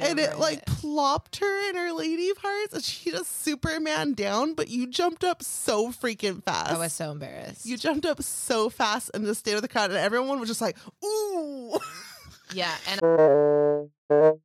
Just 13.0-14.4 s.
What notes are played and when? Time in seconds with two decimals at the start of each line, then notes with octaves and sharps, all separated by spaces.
13.02 E3
13.18 D#3
13.27 C#3
13.34 D3
14.10 D3
14.21 D#3